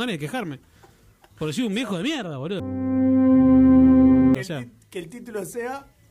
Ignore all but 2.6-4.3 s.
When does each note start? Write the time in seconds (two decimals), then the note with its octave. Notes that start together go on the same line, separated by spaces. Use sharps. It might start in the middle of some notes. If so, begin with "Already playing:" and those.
Already playing: G2 C4
3.30 E2 C3